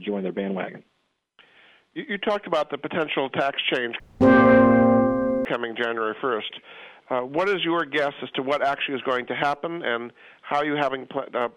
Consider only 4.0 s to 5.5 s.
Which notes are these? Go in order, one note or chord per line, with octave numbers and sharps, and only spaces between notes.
A#2 C4 G4 C5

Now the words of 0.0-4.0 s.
join their bandwagon. You, you talked about the potential tax change